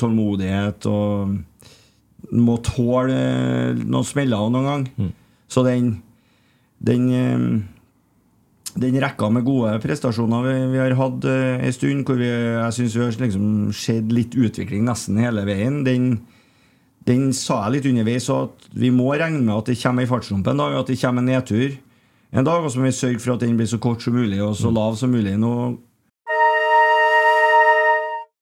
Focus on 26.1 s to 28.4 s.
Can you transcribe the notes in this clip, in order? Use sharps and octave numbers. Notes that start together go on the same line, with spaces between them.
A4 D#5 A#5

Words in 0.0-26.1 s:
tålmodighet og må tåle eh, noen smeller noen gang. Så den, den eh, den rekka med gode prestasjoner vi, vi har hatt uh, en stund, hvor vi, jeg syns vi har liksom sett litt utvikling nesten hele veien, den, den sa jeg litt underveis at vi må regne med at det kommer ei fartsdump en dag, at det kommer en nedtur en dag, og så må vi sørge for at den blir så kort som mulig og så lav som mulig. Nå,